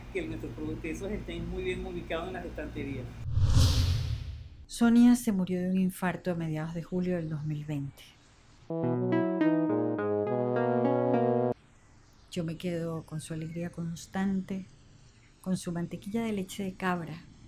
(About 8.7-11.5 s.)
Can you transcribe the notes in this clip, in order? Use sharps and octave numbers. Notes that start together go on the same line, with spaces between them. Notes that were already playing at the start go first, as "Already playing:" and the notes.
Already playing: E3
B2
F#3
E4
E3 D#4
A#2 G#3
G#2 G#3
B2 G#4
A#3
C#4
A#3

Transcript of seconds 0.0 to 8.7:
que nuestros quesos estén muy bien ubicados en las estanterías. Sonia se murió de un infarto a mediados de julio del 2020.